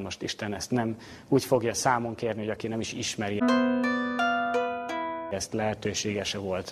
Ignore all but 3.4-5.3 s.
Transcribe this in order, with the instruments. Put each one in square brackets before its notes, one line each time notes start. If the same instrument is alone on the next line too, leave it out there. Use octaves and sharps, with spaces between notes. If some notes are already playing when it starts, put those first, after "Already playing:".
Already playing: [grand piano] B3 [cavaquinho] E5
[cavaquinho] C5
D5
F5
B4
E4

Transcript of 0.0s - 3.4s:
most Isten ezt nem úgy fogja számon kérni, hogy aki nem is ismeri